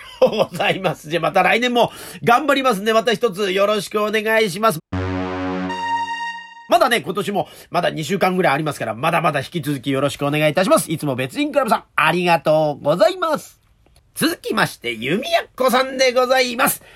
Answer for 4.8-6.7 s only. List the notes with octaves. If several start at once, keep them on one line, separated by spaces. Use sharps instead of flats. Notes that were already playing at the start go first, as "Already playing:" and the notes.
F#2
A#5